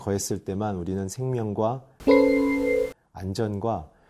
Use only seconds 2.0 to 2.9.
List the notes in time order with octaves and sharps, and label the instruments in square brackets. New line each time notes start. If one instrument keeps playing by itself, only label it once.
[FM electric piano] C#4 A4 B4 C5 C7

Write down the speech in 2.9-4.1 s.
안전과